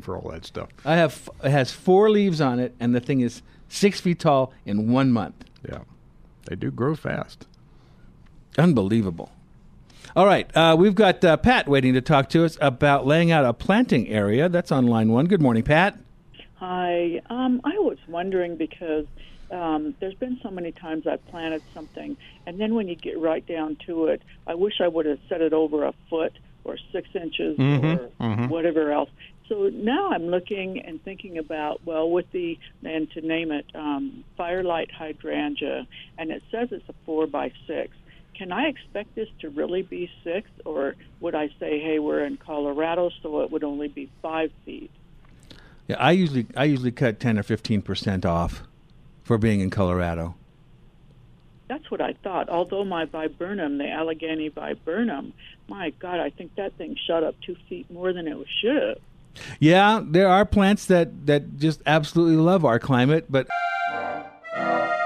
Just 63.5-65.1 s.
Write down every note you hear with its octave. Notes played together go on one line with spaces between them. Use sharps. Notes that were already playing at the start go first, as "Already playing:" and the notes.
Already playing: F5 G5
F#2 D#3 G#3 B3 D4
E5
C3 E3 G3 B3 D#5 F5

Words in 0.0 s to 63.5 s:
for all that stuff. I have it has four leaves on it, and the thing is six feet tall in one month. Yeah, they do grow fast. Unbelievable. All right, uh, we've got uh, Pat waiting to talk to us about laying out a planting area. That's on line one. Good morning, Pat. Hi. Um, I was wondering because um, there's been so many times I've planted something, and then when you get right down to it, I wish I would have set it over a foot or six inches Mhm, or mhm. whatever else. So now I'm looking and thinking about well, with the and to name it um, firelight hydrangea, and it says it's a four by six. Can I expect this to really be six, or would I say, hey, we're in Colorado, so it would only be five feet? Yeah, I usually I usually cut ten or fifteen percent off for being in Colorado. That's what I thought. Although my viburnum, the Allegheny viburnum, my God, I think that thing shot up two feet more than it should have. Yeah, there are plants that that just absolutely love our climate, but